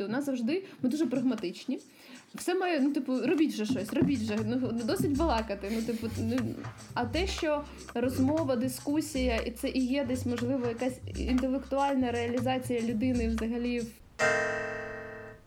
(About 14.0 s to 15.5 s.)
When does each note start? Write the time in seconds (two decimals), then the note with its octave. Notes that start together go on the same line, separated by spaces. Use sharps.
14.19 A2 D#3 C4 F5